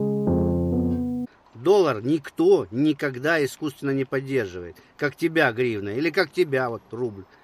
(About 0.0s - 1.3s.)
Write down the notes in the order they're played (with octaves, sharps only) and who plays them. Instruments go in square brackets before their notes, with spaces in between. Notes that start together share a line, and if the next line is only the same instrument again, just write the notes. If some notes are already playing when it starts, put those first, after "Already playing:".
Already playing: [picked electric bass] C#3 [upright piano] G#3
[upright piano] F2
B3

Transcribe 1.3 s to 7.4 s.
Доллар никто никогда искусственно не поддерживает, как тебя, гривна, или как тебя, вот рубль,